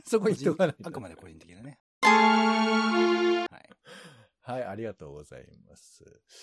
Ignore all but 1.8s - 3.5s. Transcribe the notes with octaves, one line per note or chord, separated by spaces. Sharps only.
A3 G#4 A5 C6 C#6 F6
F4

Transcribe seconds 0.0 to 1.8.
そこ言っとかないとあくまで個人的なね。